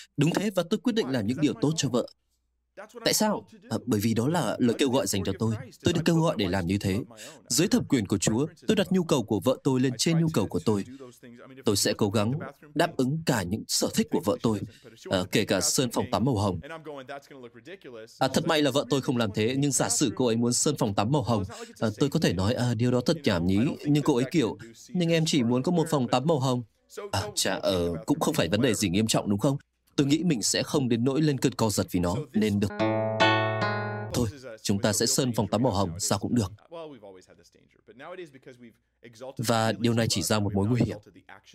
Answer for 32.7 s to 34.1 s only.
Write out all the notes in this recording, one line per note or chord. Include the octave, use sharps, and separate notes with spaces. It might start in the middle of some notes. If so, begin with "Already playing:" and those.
Already playing: G#3
A2
A2 F#4 A4
G#3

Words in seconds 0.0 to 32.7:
Đúng thế, và tôi quyết định làm những điều tốt cho vợ. Tại sao? À, bởi vì đó là lời kêu gọi dành cho tôi. Tôi được kêu gọi để làm như thế. Dưới thẩm quyền của Chúa, tôi đặt nhu cầu của vợ tôi lên trên nhu cầu của tôi. Tôi sẽ cố gắng đáp ứng cả những sở thích của vợ tôi, à, kể cả sơn phòng tắm màu hồng. À, thật may là vợ tôi không làm thế, nhưng giả sử cô ấy muốn sơn phòng tắm màu hồng, à, tôi có thể nói à, điều đó thật nhảm nhí, nhưng cô ấy kiểu, nhưng em chỉ muốn có một phòng tắm màu hồng. À, chả, ờ, cũng không phải vấn đề gì nghiêm trọng đúng không? Tôi nghĩ mình sẽ không đến nỗi lên cơn co giật vì nó, nên được